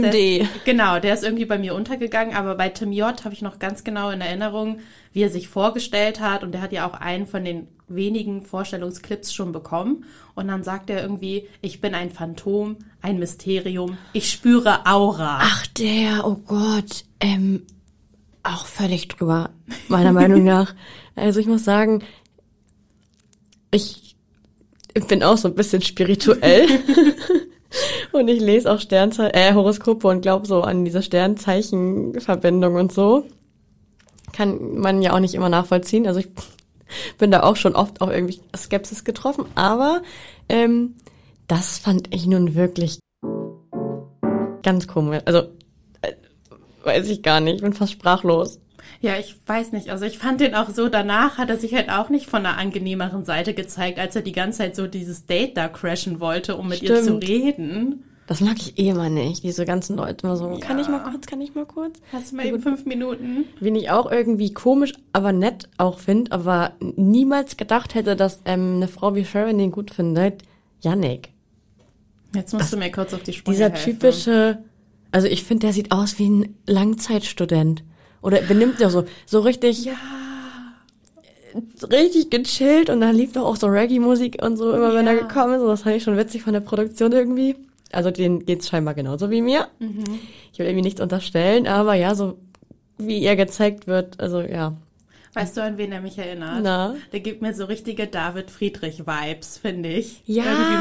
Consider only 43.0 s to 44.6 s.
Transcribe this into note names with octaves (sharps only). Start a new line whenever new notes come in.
C3 E3 A3 C#4
C#3 F#3 A3 C#4 F4
A2 F#3 A#3 D4 G4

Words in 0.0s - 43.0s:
der D. Ist, genau, der ist irgendwie bei mir untergegangen, aber bei Tim J habe ich noch ganz genau in Erinnerung, wie er sich vorgestellt hat und der hat ja auch einen von den wenigen Vorstellungsclips schon bekommen und dann sagt er irgendwie, ich bin ein Phantom, ein Mysterium, ich spüre Aura. Ach der, oh Gott, ähm, auch völlig drüber, meiner Meinung nach. Also ich muss sagen, ich bin auch so ein bisschen spirituell. und ich lese auch Sternzeichen, äh, Horoskope und glaube so an diese Sternzeichenverbindung und so. Kann man ja auch nicht immer nachvollziehen. Also ich bin da auch schon oft auf irgendwie Skepsis getroffen, aber ähm, das fand ich nun wirklich